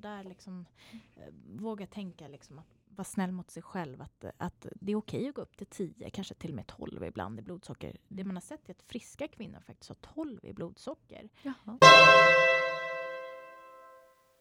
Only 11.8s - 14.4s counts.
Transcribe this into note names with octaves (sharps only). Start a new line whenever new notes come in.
C5 E5